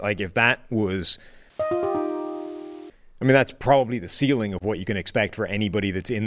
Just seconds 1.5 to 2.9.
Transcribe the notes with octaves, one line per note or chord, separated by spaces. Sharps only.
D#5
F4
G4
D#4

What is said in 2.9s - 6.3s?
I mean that's probably the ceiling of what you can expect for anybody that's in